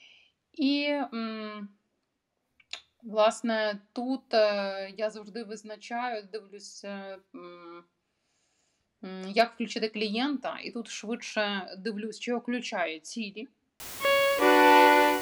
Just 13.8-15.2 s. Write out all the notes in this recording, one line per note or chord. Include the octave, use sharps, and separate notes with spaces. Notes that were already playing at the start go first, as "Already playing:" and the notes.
C#5
D4 F#4 B4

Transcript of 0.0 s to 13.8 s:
І, м, власне, тут е, я завжди визначаю, дивлюся. М, як включити клієнта, і тут швидше дивлюсь, чи включає цілі,